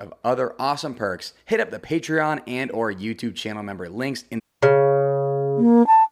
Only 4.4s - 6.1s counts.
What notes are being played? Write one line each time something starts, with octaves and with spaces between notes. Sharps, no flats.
C#3
A#3
A5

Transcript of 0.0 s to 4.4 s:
of other awesome perks, hit up the Patreon and or YouTube channel member links in